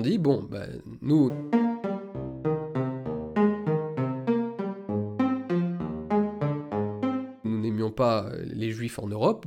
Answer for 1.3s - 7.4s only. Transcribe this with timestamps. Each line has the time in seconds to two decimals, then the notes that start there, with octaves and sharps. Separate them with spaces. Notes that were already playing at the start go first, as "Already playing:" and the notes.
Already playing: D3
1.53 A#3
1.84 G3
2.15 C2
2.45 D#3
2.75 C3
3.06 D#2
3.36 G#3
3.67 D#3
3.97 C3
4.27 A#3
4.59 G3
4.89 G#2
5.19 C4
5.50 F3
5.80 D#2
6.10 G#3
6.41 D3
6.72 G#2
7.03 C4